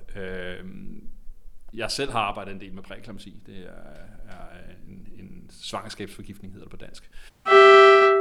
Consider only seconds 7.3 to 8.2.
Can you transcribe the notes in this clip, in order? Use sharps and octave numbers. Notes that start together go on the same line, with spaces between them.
G4 E5